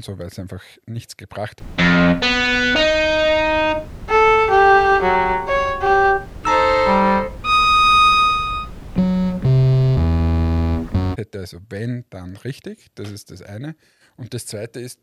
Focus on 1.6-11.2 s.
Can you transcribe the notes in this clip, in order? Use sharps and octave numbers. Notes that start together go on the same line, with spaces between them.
F2
B3
D#4
A4
G4
F#3
C#5
G4
D#4 A4 C5 A5 A#5 E6
G3
D#6
F#3
C3
E2
F#2